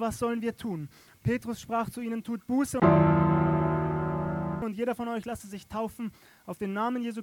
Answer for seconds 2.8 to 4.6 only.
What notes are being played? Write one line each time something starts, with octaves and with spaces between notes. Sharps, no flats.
D#1 F#2 E3 D5 E5 C6